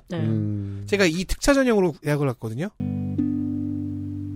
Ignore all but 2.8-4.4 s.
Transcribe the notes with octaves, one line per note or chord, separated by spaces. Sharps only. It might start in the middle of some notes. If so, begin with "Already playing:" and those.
Already playing: G2 D3 G3 B3
B3 D4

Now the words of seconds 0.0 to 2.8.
네. 음. 제가 이 특차 전형으로 예약을 했거든요.